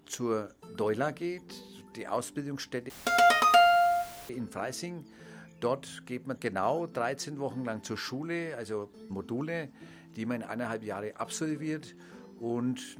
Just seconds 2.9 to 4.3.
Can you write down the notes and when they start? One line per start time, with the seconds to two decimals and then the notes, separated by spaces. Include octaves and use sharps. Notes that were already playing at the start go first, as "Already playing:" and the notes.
3.07 F5
3.18 F5
3.30 D#5
3.42 D#6
3.54 F5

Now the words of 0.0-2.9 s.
zur Deuler geht, die Ausbildungsstätte